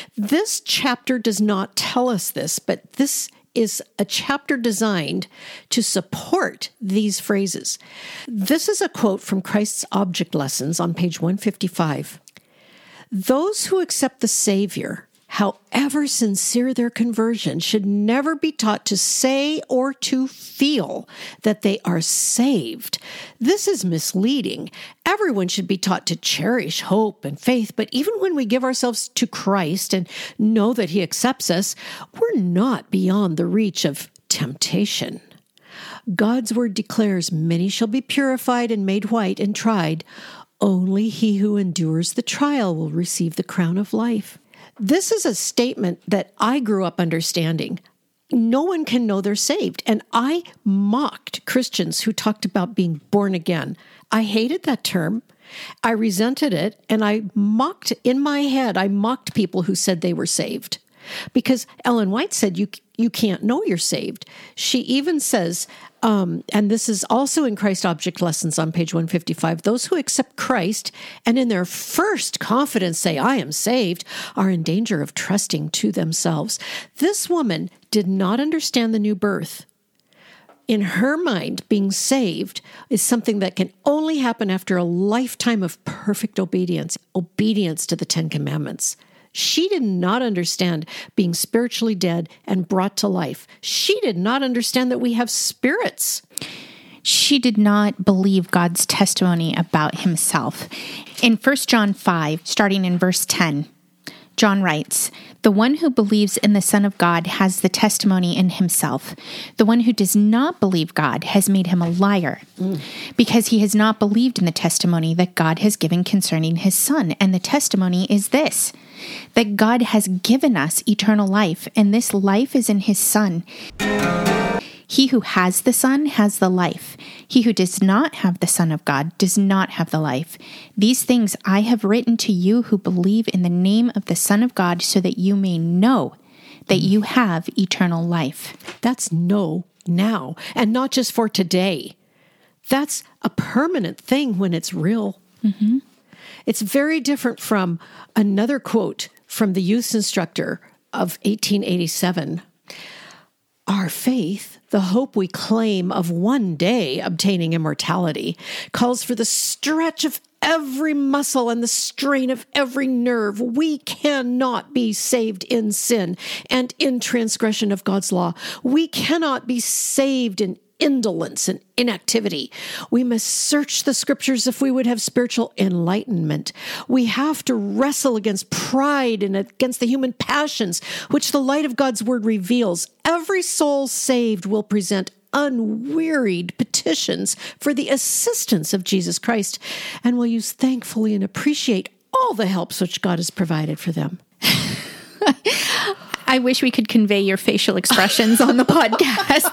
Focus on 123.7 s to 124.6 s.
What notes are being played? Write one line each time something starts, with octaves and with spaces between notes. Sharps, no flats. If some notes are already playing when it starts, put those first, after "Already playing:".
G#3 C4 E4
C#3 F3
G3 A3 A#3 D#4 G4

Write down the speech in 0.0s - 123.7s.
This chapter does not tell us this, but this is a chapter designed to support these phrases. This is a quote from Christ's Object Lessons on page 155. Those who accept the Savior however sincere their conversion, should never be taught to say or to feel that they are saved. This is misleading. Everyone should be taught to cherish hope and faith, but even when we give ourselves to Christ and know that He accepts us, we're not beyond the reach of temptation. God's word declares, Many shall be purified and made white and tried. Only he who endures the trial will receive the crown of life. This is a statement that I grew up understanding. No one can know they're saved. And I mocked Christians who talked about being born again. I hated that term. I resented it. And I mocked, in my head, I mocked people who said they were saved. Because Ellen White said you you can't know you're saved. She even says, um, and this is also in Christ Object Lessons on page 155 those who accept Christ and in their first confidence say, I am saved, are in danger of trusting to themselves. This woman did not understand the new birth in her mind, being saved is something that can only happen after a lifetime of perfect obedience, obedience to the Ten Commandments. She did not understand being spiritually dead and brought to life. She did not understand that we have spirits. She did not believe God's testimony about himself. In 1 John 5, starting in verse 10, John writes, The one who believes in the Son of God has the testimony in himself. The one who does not believe God has made him a liar, because he has not believed in the testimony that God has given concerning his Son. And the testimony is this that God has given us eternal life, and this life is in his Son.